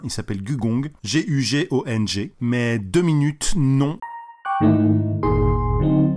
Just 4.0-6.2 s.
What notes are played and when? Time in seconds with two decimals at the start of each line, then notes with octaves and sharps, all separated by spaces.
4.02 A#5
4.45 G5 C#6 D6 F#6
4.60 G#2 D#3 A3 D#4 E4
5.23 G1 D#2 A#2 D#3 G#4 C6
5.80 D3 F#3 C4 D#4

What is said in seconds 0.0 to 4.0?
Il s'appelle Gugong. G-U-G-O-N-G. Mais deux minutes, non.